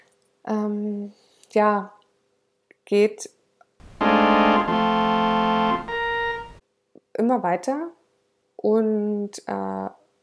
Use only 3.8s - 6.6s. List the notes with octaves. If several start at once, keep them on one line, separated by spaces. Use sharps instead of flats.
G#3 A3 C4 D4 D#4 F4
F3 A3 C4
A#4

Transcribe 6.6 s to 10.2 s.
immer weiter und äh,